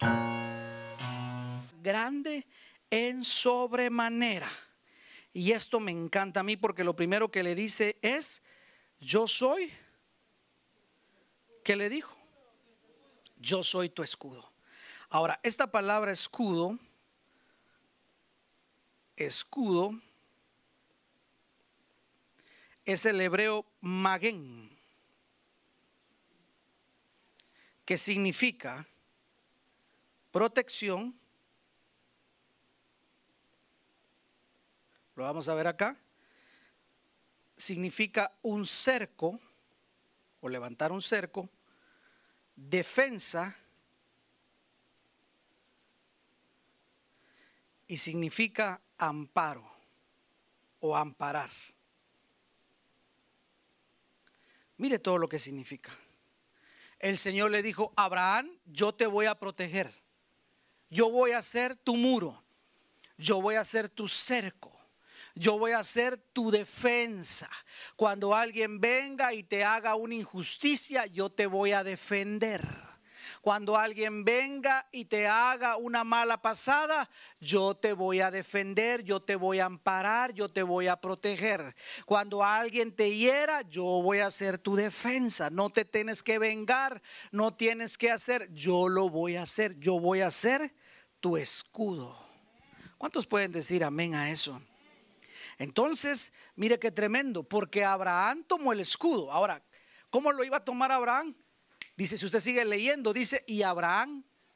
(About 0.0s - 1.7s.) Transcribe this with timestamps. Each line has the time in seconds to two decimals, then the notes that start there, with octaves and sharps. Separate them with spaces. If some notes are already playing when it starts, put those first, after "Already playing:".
0.02 A#2 C#5 F#6
1.00 B2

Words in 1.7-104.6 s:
grande en sobremanera. Y esto me encanta a mí porque lo primero que le dice es, yo soy, ¿qué le dijo? Yo soy tu escudo. Ahora, esta palabra escudo, escudo, es el hebreo magén, que significa protección. Lo vamos a ver acá. Significa un cerco o levantar un cerco, defensa y significa amparo o amparar. Mire todo lo que significa. El Señor le dijo, Abraham, yo te voy a proteger. Yo voy a ser tu muro. Yo voy a ser tu cerco. Yo voy a ser tu defensa. Cuando alguien venga y te haga una injusticia, yo te voy a defender. Cuando alguien venga y te haga una mala pasada, yo te voy a defender, yo te voy a amparar, yo te voy a proteger. Cuando alguien te hiera, yo voy a ser tu defensa. No te tienes que vengar, no tienes que hacer, yo lo voy a hacer. Yo voy a ser tu escudo. ¿Cuántos pueden decir amén a eso? Entonces, mire qué tremendo, porque Abraham tomó el escudo. Ahora, ¿cómo lo iba a tomar Abraham? Dice, si usted sigue leyendo, dice, y Abraham